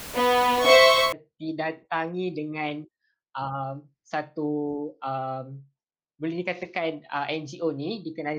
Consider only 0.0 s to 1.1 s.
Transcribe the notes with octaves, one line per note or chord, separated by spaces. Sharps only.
B3
C5 E5 C#6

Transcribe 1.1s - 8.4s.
didatangi dengan um, satu um, boleh dikatakan uh, NGO ni dikenali